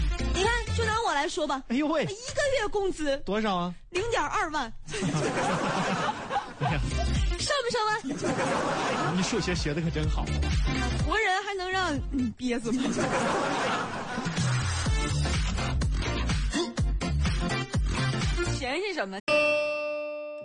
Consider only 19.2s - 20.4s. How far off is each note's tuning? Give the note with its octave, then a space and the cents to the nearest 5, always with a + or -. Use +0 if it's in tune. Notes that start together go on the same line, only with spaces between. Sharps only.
D4 +25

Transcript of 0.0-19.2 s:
你看，就拿我来说吧，哎呦喂一，个月工资多少啊？零点二万，上不上班？你数学学的可真好。活人还能让你憋死吗？钱是什么？